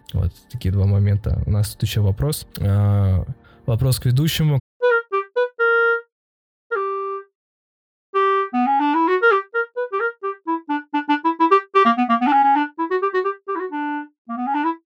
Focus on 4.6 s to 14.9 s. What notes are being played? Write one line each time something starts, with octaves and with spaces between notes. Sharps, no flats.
B4
A#4
G4
B4
A#4
A#4
G4
G4
B3
C#4
D4
E4
F#4
A#4
G4
A#4
B4
G4
A#4
G4
E4
D4
D4
D4
E4
E4
G4
G4
A#3
B3
A#3
B3
D4
C#4
C#4
D4
E4
F#4
G4
F#4
G4
G4
E4
F#4
D4
A#3
B3
C#4
D4
E4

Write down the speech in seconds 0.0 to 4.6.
Вот, такие два момента. У нас тут еще вопрос. Э, вопрос к ведущему.